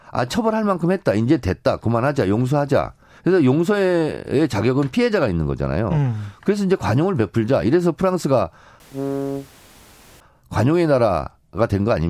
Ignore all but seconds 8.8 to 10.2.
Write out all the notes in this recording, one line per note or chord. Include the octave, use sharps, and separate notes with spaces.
C#3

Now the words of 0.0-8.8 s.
아 처벌할 만큼 했다. 이제 됐다. 그만하자. 용서하자. 그래서 용서의 자격은 피해자가 있는 거잖아요. 음. 그래서 이제 관용을 베풀자. 이래서 프랑스가